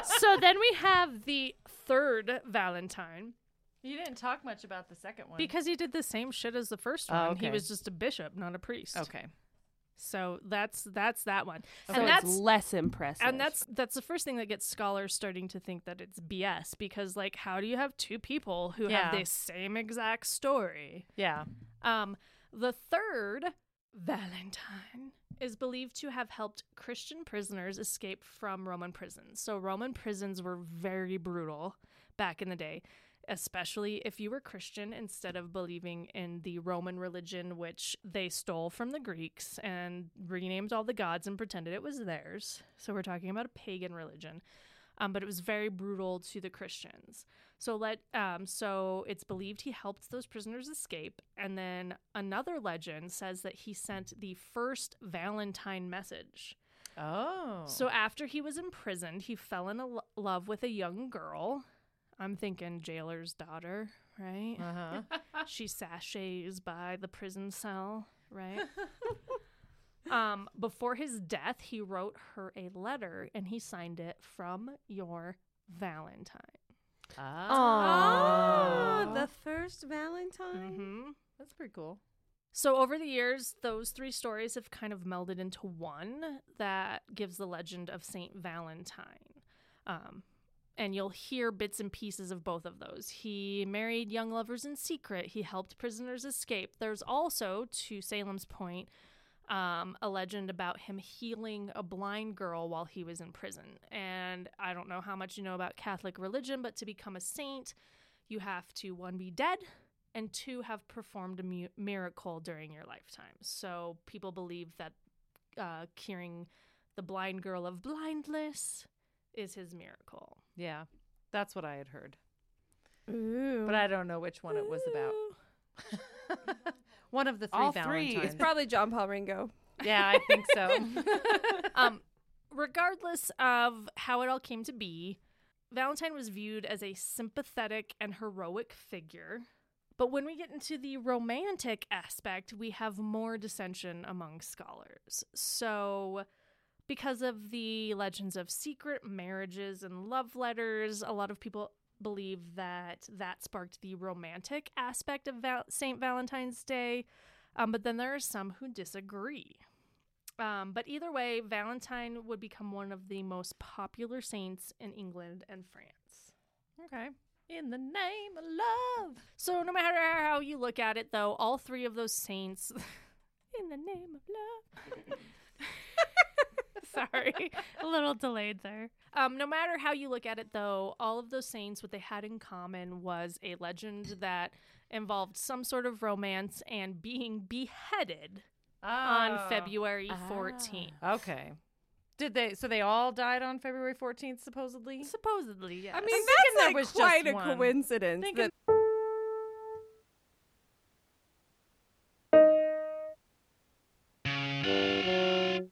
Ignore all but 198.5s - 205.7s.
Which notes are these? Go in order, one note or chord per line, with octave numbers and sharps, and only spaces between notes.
A4
D#4
C#3
G2 F4 F#5
F#3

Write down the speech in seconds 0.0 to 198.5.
so then we have the third Valentine You didn't talk much about the second one. because he did the same shit as the first oh, one. He okay. was just a bishop, not a priest. okay. So that's that's that one. so and it's that's less impressive. and that's that's the first thing that gets scholars starting to think that it's BS because like how do you have two people who have Yeah. the same exact story? Yeah. Um the third Valentine is believed to have helped Christian prisoners escape from Roman prisons. So Roman prisons were very brutal back in the day, especially if you were Christian instead of believing in the Roman religion which they stole from the Greeks and renamed all the gods and pretended it was theirs. So we're talking about a pagan religion. Um, but it was very brutal to the Christians. So let um, so it's believed he helped those prisoners escape, and then another legend says that he sent the first Valentine message. Oh. So after he was imprisoned, he fell in lo- love with a young girl. I'm thinking jailer's daughter, right? Uh huh. she sashays by the prison cell, right? um, before his death, he wrote her a letter and he signed it from your Valentine. Oh, the first Valentine. hmm That's pretty cool. So over the years, those three stories have kind of melded into one that gives the legend of Saint Valentine. Um, and you'll hear bits and pieces of both of those. He married young lovers in secret. He helped prisoners escape. There's also, to Salem's point, um, a legend about him healing a blind girl while he was in prison. And I don't know how much you know about Catholic religion, but to become a saint, you have to one be dead and two have performed a mu- miracle during your lifetime. So people believe that uh, curing the blind girl of blindness is his miracle. Yeah. That's what I had heard. Ooh. But I don't know which one it was about. one of the three All three. It's probably John Paul Ringo. yeah, I think so. um, regardless of how it all came to be, Valentine was viewed as a sympathetic and heroic figure. But when we get into the romantic aspect, we have more dissension among scholars. So, because of the legends of secret marriages and love letters, a lot of people believe that that sparked the romantic aspect of Val- St. Valentine's Day. Um, but then there are some who disagree. Um, but either way, Valentine would become one of the most popular saints in England and France. okay. In the name of love. So, no matter how you look at it, though, all three of those saints, in the name of love. Sorry, a little delayed there. Um, no matter how you look at it, though, all of those saints, what they had in common was a legend that involved some sort of romance and being beheaded on February 14th. Okay. Did they? So they all died on February 14th, supposedly? Supposedly, yes. I mean, thinking that's there like was just quite a one. coincidence. Thinking that